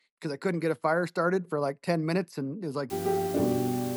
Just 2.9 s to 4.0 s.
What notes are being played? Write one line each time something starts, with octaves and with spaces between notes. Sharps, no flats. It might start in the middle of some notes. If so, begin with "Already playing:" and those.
Already playing: G2 F3 B3 F4 G4
G4
B2 G3 D4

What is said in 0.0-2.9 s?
because I couldn't get a fire started for like 10 minutes and it was like